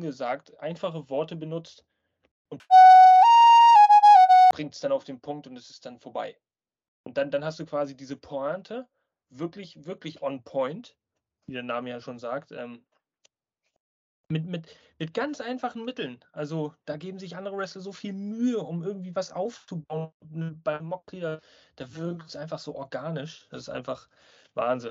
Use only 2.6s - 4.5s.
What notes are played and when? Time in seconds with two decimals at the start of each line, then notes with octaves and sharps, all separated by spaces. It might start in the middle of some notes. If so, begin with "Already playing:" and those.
2.71 F#5
3.22 A#5
3.75 G#5
3.89 G#5
4.02 G#5
4.15 F#5
4.28 F#5